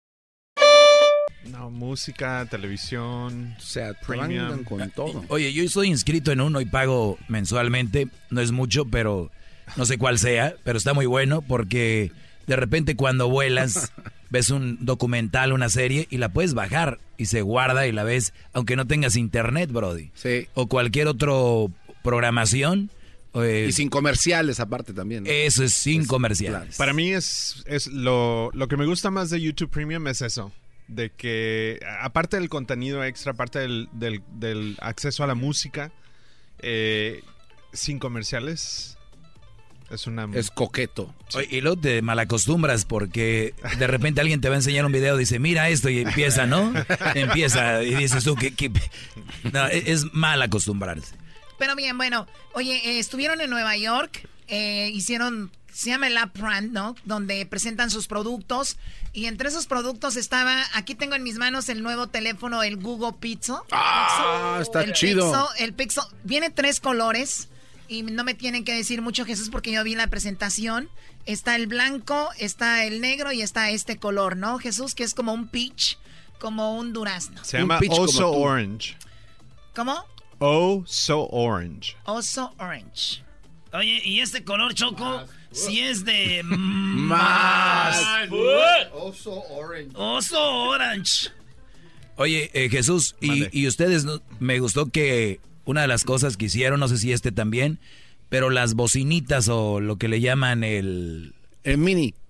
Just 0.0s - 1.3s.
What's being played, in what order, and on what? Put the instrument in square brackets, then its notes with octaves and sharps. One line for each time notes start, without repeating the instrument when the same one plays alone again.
[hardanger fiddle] D5